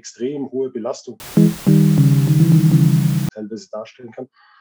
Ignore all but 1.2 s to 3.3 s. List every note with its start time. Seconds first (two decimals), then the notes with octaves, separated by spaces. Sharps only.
1.37 E3 G#3
1.67 D#3 G3
1.98 C#3
2.27 D#3
2.40 E3
2.52 D#3
2.72 C#3 E3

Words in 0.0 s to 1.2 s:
extrem hohe Belastung